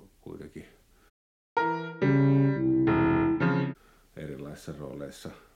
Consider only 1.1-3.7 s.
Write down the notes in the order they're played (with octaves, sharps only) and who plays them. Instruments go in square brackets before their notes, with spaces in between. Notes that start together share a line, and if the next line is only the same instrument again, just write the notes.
[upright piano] E3 A#4
[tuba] C#3 [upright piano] G3
[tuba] C2 [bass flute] E4
[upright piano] E1
[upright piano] C#3 F3 [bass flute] C4